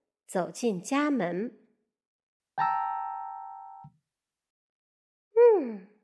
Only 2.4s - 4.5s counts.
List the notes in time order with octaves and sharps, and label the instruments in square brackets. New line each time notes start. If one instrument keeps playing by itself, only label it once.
[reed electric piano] G5 A5 A#5 E6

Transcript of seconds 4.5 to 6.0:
嗯，